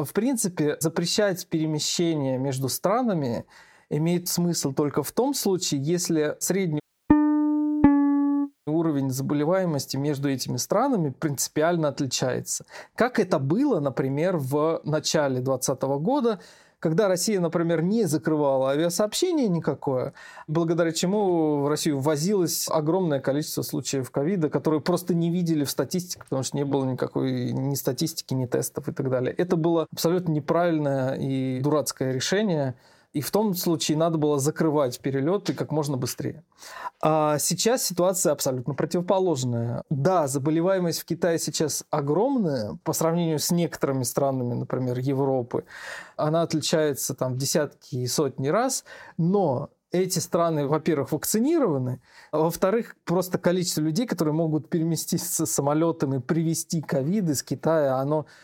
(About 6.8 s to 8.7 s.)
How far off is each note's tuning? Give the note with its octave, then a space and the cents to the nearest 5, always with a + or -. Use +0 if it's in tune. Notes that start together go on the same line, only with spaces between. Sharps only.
D4 +35
C#4 +45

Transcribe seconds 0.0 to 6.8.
в принципе, запрещать перемещение между странами имеет смысл только в том случае, если средний